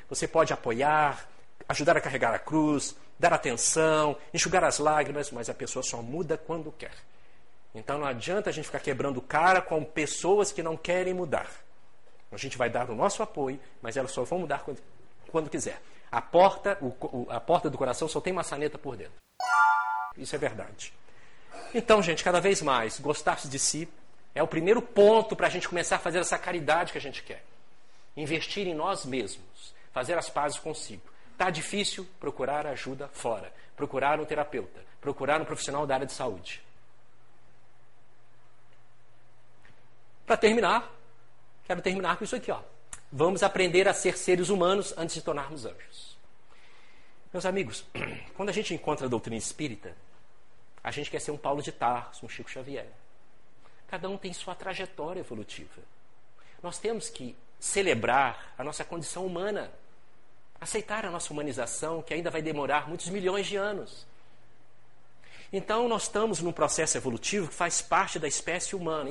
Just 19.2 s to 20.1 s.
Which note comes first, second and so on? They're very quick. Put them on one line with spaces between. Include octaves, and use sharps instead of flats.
F#5 B5 F6 A5 D6